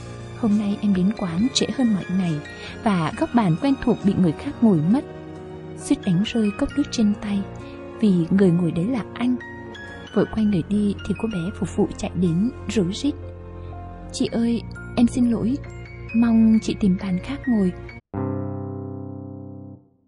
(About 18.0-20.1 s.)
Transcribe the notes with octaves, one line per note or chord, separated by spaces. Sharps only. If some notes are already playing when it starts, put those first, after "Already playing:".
G2 C3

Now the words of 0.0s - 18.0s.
Hôm nay em đến quán trễ hơn mọi ngày Và góc bàn quen thuộc bị người khác ngồi mất. Suýt đánh rơi cốc nước trên tay vì người ngồi đấy là anh. Vội quay người đi thì cô bé phục vụ chạy đến rối rít. Chị ơi, em xin lỗi, mong chị tìm bàn khác ngồi.